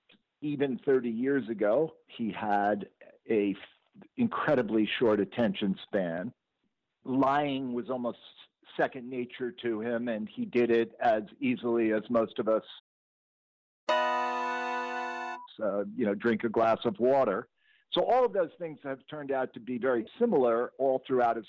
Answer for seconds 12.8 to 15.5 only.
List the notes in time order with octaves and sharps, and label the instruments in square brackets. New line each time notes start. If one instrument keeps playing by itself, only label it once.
[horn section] B3 [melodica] F4 F#5 A5 [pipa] D#5 [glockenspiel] B5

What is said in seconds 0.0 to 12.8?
Even 30 years ago, he had a incredibly short attention span. Lying was almost second nature to him, and he did it as easily as most of us,